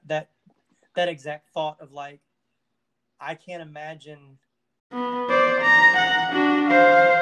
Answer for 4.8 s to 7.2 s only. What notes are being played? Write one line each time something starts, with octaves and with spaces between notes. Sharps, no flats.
B3
C5 D5
A#5
F#5
D4 F#4
C5 F5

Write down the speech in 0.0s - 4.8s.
that, that exact thought of like, I can't imagine